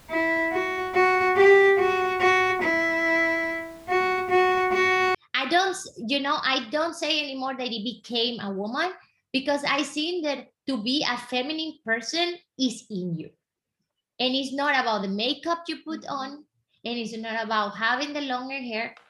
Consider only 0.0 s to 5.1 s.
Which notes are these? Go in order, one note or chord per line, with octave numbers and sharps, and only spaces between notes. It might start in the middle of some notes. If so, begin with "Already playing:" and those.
E4
F#4
F#4
G4
F#4
F#4
E4
F#4
F#4
F#4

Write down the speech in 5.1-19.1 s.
i don't you know i don't say anymore that he became a woman because i seen that to be a feminine person is in you and it's not about the makeup you put on and it's not about having the longer hair.